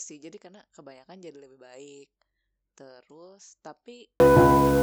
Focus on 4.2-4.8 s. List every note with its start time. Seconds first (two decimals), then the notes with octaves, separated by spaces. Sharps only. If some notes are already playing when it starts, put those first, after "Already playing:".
Already playing: C#2 B4
4.36 C#2